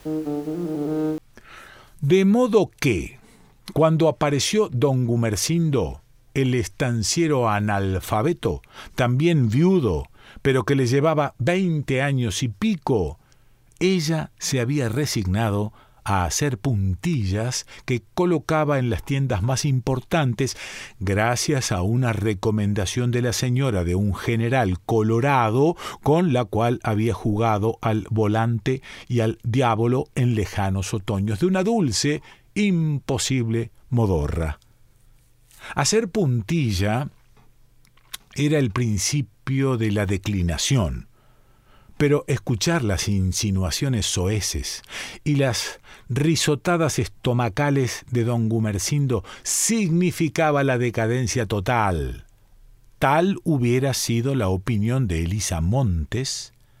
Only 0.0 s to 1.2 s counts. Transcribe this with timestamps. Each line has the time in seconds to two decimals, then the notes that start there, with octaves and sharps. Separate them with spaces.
0.05 D#3
0.25 D3
0.46 D#3
0.55 F3
0.66 D#3
0.75 D3
0.86 D#3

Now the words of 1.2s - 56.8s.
De modo que, cuando apareció don Gumercindo, el estanciero analfabeto, también viudo, pero que le llevaba veinte años y pico, ella se había resignado a hacer puntillas que colocaba en las tiendas más importantes gracias a una recomendación de la señora de un general colorado con la cual había jugado al volante y al diablo en lejanos otoños de una dulce, imposible modorra. Hacer puntilla era el principio de la declinación, pero escuchar las insinuaciones soeces y las risotadas estomacales de don Gumercindo significaba la decadencia total. Tal hubiera sido la opinión de Elisa Montes,